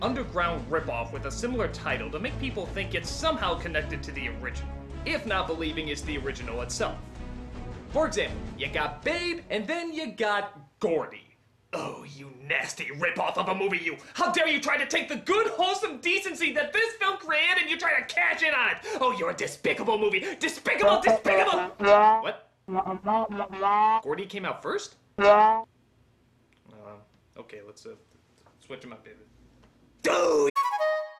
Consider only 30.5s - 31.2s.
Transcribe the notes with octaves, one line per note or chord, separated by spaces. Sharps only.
C#6
B5
G#5
D#5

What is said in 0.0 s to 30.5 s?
underground ripoff with a similar title to make people think it's somehow connected to the original, if not believing it's the original itself. For example, you got Babe, and then you got Gordy. Oh, you nasty ripoff of a movie, you! How dare you try to take the good, wholesome decency that this film created and you try to cash in on it! Oh, you're a despicable movie! Despicable, despicable! What? Gordy came out first? Uh, okay, let's uh, switch him up, baby. Do